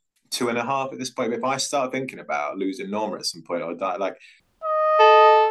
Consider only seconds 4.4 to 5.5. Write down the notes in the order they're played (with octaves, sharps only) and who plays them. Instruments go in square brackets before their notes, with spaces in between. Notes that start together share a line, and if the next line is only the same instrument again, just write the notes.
[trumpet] D#5
[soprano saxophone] A4